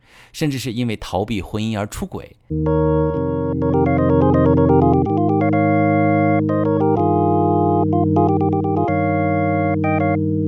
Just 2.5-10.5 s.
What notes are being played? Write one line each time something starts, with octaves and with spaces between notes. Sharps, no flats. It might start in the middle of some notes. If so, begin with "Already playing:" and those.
Already playing: D#2 D#3
A#4 C#5
F2 C3 D#3
A#4 C#5
G4 A#4
C#5 F5
C5 D#5
A#4 C#5
G#4 C5
C5 D#5
A#4 C#5
A#4 C#5
G4 A#4
F4 G#4
G4
G#2 D#3 G4
F4
G4
C#5 F5
C#5 F5
C5 D#5
A#4 C#5
G4 A#4
G2 D#3 F4 G#4
F4
F4 G#4
G4
G4
G4
G4
F4 G#4
G2 D#3 C#5 F5
D#5 G5
C#5 F5